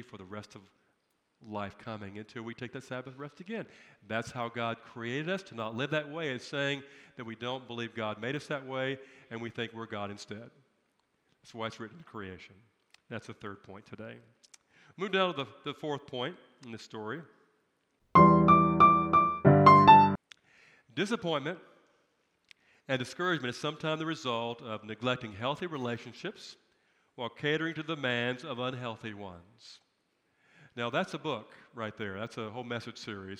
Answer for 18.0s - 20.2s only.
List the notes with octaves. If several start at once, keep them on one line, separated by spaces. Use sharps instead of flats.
E2 E3 G3 C6
D6
D6
D6
G2 D3 G3
C6
A5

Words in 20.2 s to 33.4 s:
Disappointment and discouragement is sometimes the result of neglecting healthy relationships while catering to the demands of unhealthy ones. Now, that's a book right there. That's a whole message series.